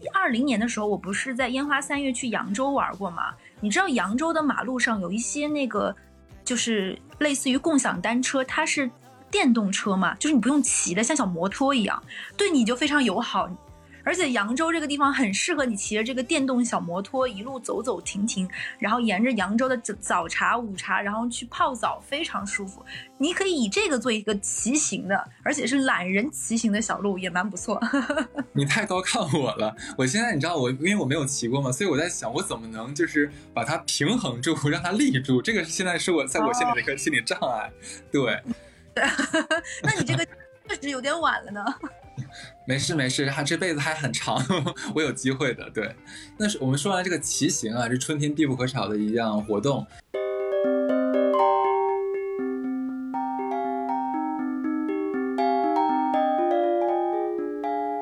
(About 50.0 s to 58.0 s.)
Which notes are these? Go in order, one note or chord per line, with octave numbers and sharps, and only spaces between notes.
G4 C5 D#5
G4
D5
C4
C4 C5 D#5
G4 D5
C6
G4 G5 A#5
G4
G4
G4
C4
C4
C4
C4 G5 A#5
G4
F5 G#5
C4
C4 G5 A#5
D#4
C4
D#4
G4
C4
G4 F5 G#5
D#4
G5 A#5
C4
D4 D#5 G5
F4
D5 F5
F4
G#5
F4 D#5 G5
G#4
D4
G#4 F5 G#5